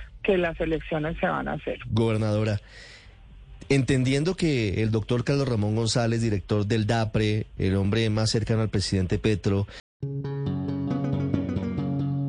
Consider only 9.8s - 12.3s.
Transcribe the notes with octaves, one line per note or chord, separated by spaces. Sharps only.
C#3
C#3
F#2
C#3
C#3 B3
B3
F#2
C#4
F#2 C#4
B3
F#2
A#3
C#3
C#3